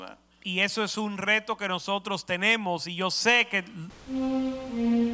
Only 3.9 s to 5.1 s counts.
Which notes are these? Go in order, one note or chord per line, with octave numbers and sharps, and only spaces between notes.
C4
A#3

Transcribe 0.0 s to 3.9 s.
that. Y eso es un reto que nosotros tenemos y yo sé que